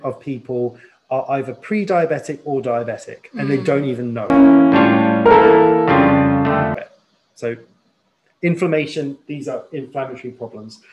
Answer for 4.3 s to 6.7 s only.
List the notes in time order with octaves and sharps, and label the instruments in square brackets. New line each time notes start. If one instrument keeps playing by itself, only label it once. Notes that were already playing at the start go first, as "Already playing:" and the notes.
Already playing: [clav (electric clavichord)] E3 A#3 E4 [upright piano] C#4
[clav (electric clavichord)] A2 G3 D4 F4 C#5
[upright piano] A#4
[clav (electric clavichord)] E3 A#3 E4 [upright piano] A4
[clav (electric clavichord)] F2 C#3 G3 D4 F4
F2 D3 A3